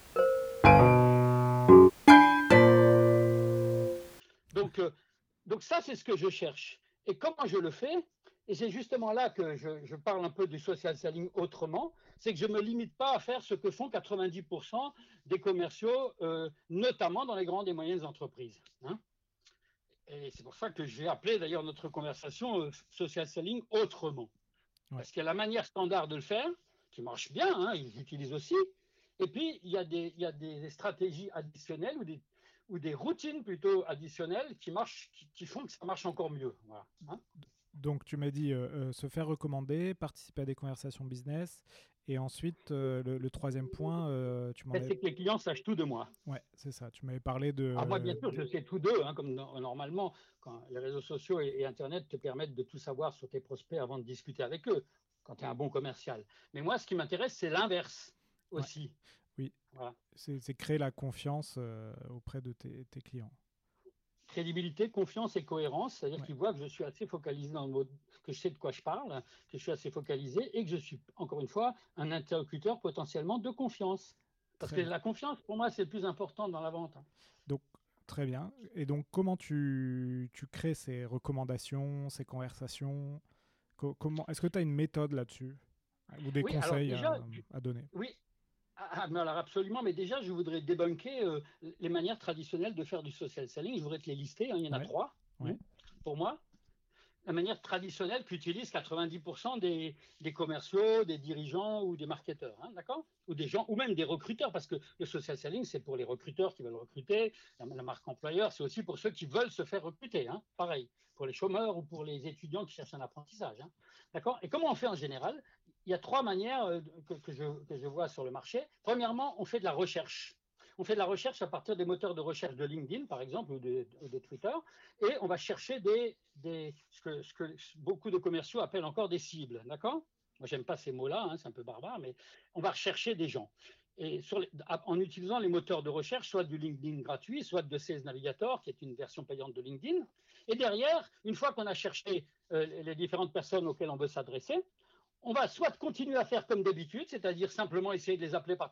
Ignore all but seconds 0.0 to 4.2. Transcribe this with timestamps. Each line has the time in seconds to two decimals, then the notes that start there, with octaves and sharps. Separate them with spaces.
0.16 A#4 C5
0.64 G1 G#5 D7
0.79 B2
1.68 F#2 F#4 G#4
2.08 D4 G#5 B5 G6 C7 D7
2.50 A#2 F4 C5 D5 A5 B6